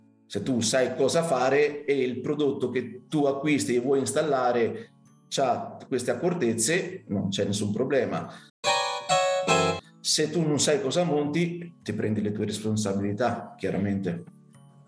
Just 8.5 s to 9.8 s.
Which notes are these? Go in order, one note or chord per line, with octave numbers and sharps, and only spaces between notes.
B4 C#5 D5 G5 G#5 A#5
C#5 D#5 E5 F#5
F#2 E3 A4 C5 G5 G#5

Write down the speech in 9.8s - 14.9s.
Se tu non sai cosa monti, ti prendi le tue responsabilità, chiaramente.